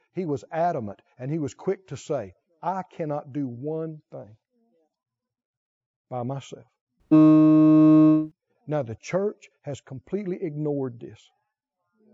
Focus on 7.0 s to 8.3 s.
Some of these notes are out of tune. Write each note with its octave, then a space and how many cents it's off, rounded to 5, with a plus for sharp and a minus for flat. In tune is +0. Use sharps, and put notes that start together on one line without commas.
D#3 -5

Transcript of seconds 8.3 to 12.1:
Now, the church has completely ignored this.